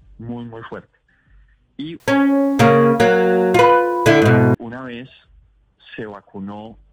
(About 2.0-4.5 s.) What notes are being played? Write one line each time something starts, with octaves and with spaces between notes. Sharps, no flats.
C#4
C#3 A#3
F#3 A#3
F4 B4
D3 E4
G#2 B2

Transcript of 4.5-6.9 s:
una vez se vacunó